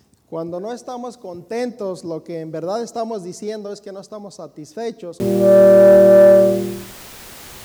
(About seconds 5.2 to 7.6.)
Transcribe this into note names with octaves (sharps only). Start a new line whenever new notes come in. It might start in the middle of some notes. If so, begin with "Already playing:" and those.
Already playing: A#2 G3
D5